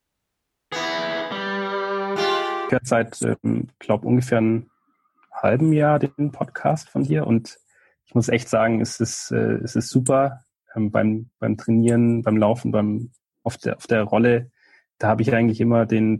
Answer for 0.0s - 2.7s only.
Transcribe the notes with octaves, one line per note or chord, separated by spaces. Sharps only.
B3 E4 G#4
G3
G#3 F4 G4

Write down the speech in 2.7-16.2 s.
hör seit, ähm, glaube ungefähr einem halben Jahr den Podcast von dir und ich muss echt sagen, es ist, äh, es ist super ähm, beim, beim Trainieren, beim Laufen, beim auf der, auf der Rolle. Da habe ich eigentlich immer den,